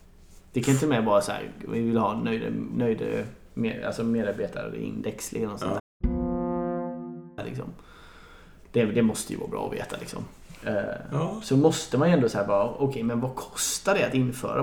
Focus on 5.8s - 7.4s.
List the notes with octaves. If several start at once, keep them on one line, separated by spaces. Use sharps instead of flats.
E3 F3 B3